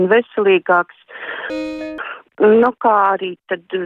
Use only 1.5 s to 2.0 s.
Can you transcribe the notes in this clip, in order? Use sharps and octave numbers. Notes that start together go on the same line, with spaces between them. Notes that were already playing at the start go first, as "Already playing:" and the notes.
Already playing: D#4 C5
D#5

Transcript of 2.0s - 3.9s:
Nu, kā arī tad